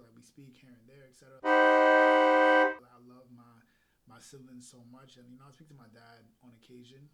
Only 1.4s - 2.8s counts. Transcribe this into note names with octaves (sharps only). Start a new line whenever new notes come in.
D#4 G4 C5 D#5 F#5 B5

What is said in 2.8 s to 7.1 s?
Like I love my my siblings so much, and you know, I speak to my dad on occasion.